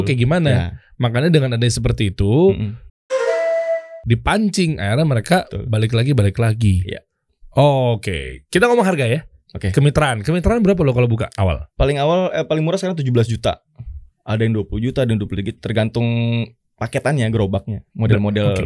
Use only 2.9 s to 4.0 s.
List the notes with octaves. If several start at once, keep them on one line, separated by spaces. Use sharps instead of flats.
C5
A#4
E5